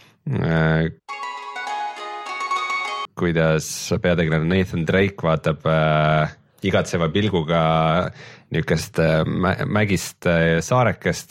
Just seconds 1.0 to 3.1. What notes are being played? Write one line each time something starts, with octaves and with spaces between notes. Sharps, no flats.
G#4 C#5 C#6
B5
G#4
C#5
F#5
F4 G#4 D#5 G#5
F4 G#4 D#5
F#4 C#5 G#5
C#6
C#6
F#4 C#5 D#6
C#6
G#4 D#5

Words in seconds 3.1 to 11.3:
kuidas peategelane Nathan Drake vaatab äh, igatseva pilguga äh, mägist äh, saarekest